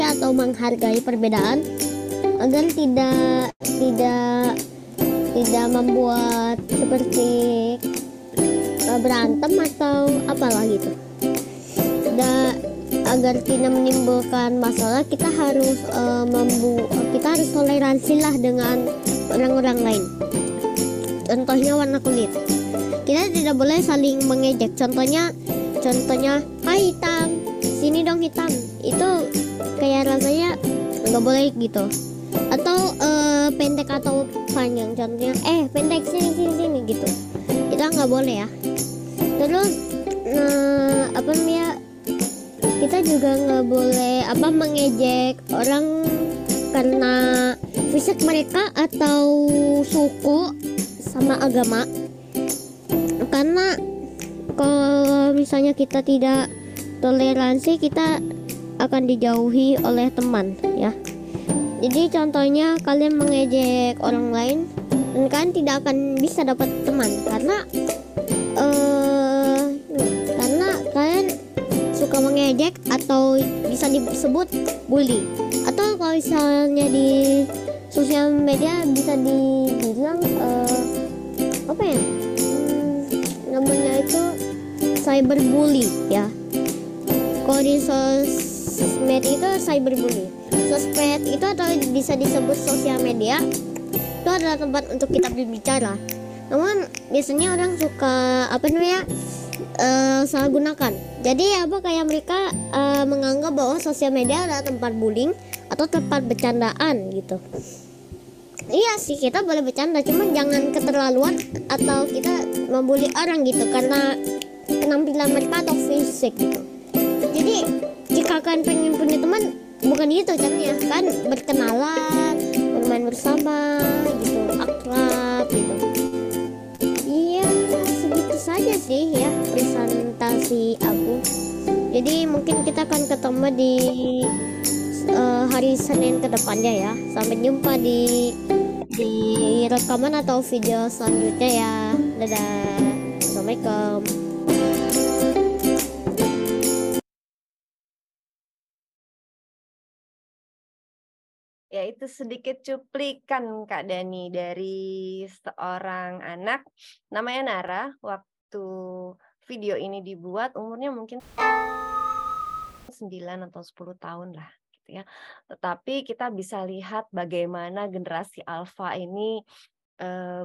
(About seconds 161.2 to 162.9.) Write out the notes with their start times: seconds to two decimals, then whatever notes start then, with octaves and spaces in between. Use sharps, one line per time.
161.38 A#3 C4 A4 D#6